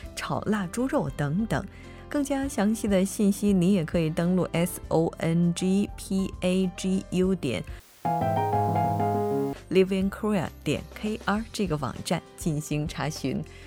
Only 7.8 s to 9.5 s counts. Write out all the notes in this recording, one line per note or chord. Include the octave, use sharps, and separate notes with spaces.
E3 F5 G#5
G#2 E5 G5
G#3 G5 A#5
G#2 F5 G#5
E3
F5 G#5
G#2
G#3 F5 G#5
G#3
C#3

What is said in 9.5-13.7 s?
living korea 点 k r 这个网站进行查询。